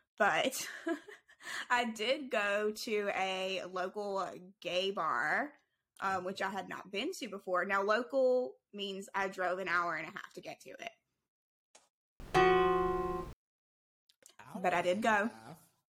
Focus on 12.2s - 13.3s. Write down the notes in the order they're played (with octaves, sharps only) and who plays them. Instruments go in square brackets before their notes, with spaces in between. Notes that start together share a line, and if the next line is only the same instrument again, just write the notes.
[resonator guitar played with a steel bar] F3 F#4